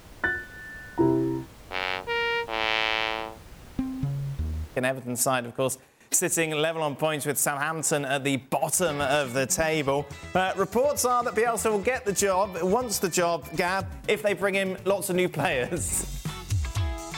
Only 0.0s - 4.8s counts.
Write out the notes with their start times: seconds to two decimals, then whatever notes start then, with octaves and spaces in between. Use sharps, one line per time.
0.24 F#6 A6
0.98 C3 E4 A#5
1.71 F#2
2.07 A#4
2.49 A2
3.79 C4
4.03 C#3
4.39 D#2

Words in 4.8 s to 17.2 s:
And Everton's side, of course, sitting level on points with Southampton at the bottom of the table. Uh, reports are that Bielsa will get the job, wants the job, Gab, if they bring in lots of new players.